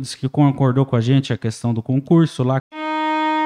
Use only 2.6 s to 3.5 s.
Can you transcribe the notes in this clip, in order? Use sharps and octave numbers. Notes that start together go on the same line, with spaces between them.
D#4